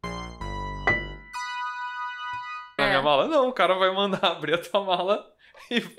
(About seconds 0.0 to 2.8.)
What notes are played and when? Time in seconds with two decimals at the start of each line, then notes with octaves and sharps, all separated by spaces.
0.03 A#1 C6 C7
0.40 G1 B5
0.87 B6
1.33 B5 D#6 F#6